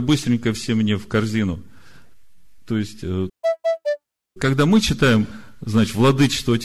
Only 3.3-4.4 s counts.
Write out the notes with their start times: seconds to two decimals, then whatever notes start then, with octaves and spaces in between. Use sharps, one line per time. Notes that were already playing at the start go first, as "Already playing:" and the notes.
3.44 E5
3.65 E5
3.85 D5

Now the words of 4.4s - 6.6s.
когда мы читаем значит, владычествовать